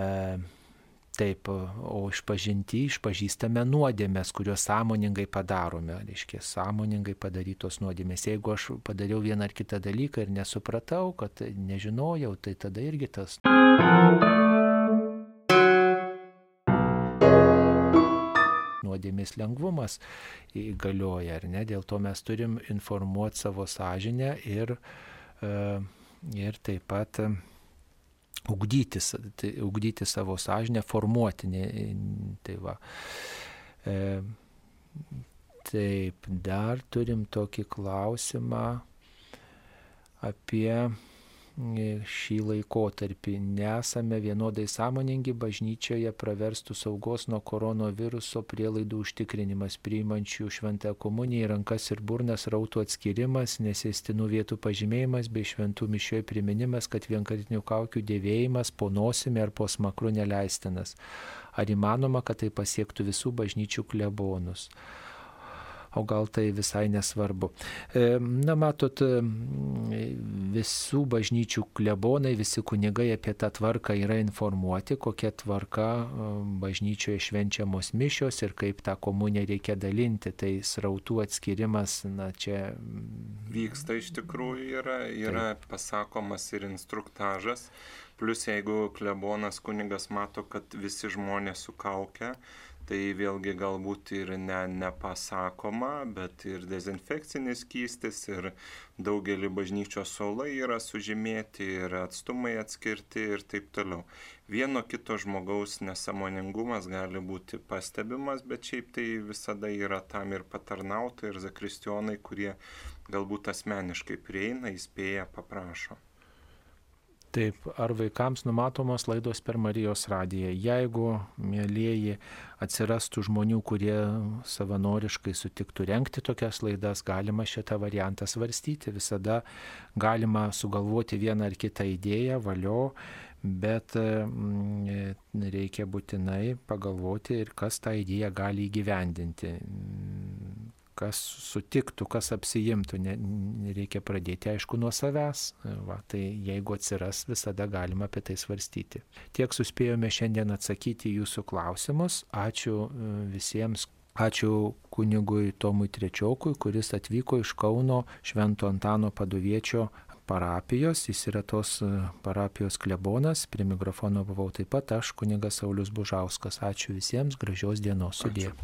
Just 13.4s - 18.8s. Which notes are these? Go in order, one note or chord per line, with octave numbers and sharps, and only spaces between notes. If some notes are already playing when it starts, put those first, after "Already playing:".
C4 G#4 F6
E3 F3 A4 A#4 F#5
A3 D5 D#6
F#3
B1
F1 G#4 C#5 D#5
E4 C#6
D6 D#6 A6